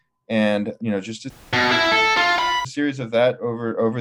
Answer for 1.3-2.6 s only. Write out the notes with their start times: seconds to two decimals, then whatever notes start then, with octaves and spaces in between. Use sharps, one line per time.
1.53 B2
1.71 E4
1.91 A4
2.17 F4
2.39 B5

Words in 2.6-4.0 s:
series of that over over